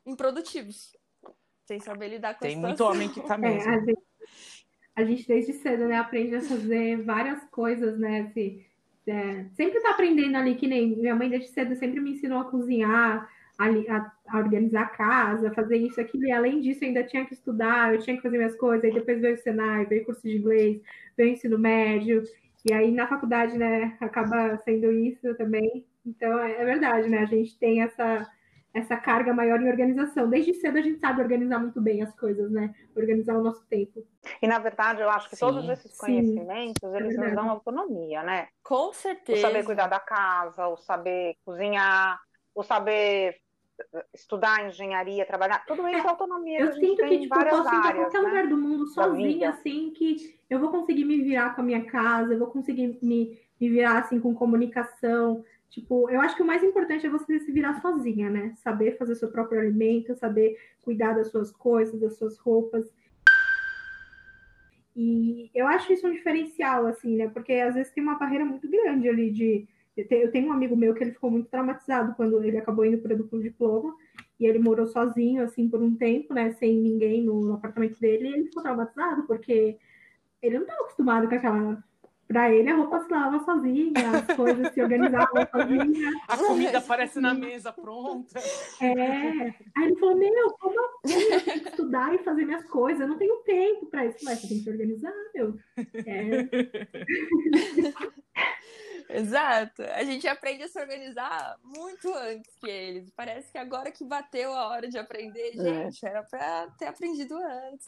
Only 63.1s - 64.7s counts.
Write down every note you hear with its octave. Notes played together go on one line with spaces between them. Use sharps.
G6